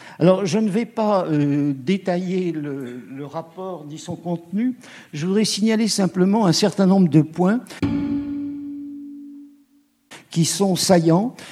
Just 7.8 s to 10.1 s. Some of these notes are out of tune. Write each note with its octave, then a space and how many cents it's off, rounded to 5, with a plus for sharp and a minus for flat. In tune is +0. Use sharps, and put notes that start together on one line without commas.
A#3 +0 D4 -45